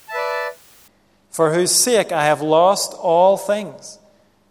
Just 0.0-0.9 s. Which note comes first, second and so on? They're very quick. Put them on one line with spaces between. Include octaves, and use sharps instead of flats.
A5 E5 B4 D5